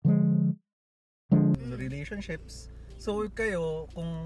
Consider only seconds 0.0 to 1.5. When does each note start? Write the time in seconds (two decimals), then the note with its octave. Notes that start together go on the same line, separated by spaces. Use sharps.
0.05 D3 F3 G#3
1.31 D3 F3 G#3 D4